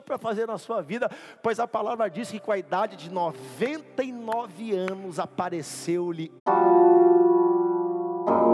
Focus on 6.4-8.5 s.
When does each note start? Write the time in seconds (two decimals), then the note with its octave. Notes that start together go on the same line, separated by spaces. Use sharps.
6.46 F3 G3 F#4 A5
8.27 F#2 A#2 G3 G#3